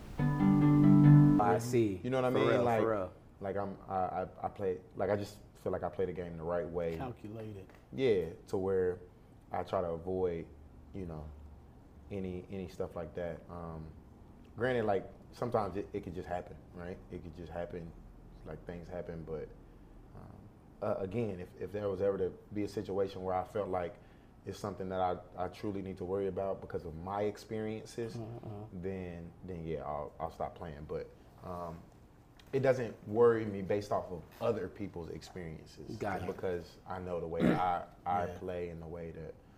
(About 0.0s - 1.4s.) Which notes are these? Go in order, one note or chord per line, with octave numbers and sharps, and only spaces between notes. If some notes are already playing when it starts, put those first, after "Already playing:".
D3 B3
G3 D4
D3 D4
G3 E4
D3 B3